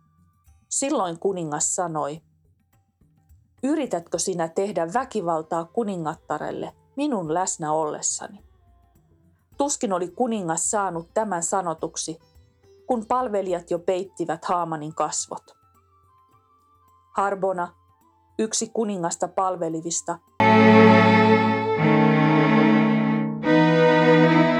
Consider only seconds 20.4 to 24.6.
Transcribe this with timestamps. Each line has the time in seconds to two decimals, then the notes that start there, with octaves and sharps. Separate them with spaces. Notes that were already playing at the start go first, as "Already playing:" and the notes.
Already playing: A2 F#3 A3 C#4 A4
21.77 D#3 A3 C#4
23.43 E3 B3 D#4 B4
24.28 E4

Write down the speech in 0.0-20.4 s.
Silloin kuningas sanoi, Yritätkö sinä tehdä väkivaltaa kuningattarelle minun läsnä ollessani? Tuskin oli kuningas saanut tämän sanotuksi, kun palvelijat jo peittivät Haamanin kasvot. Harbona, yksi kuningasta palvelivista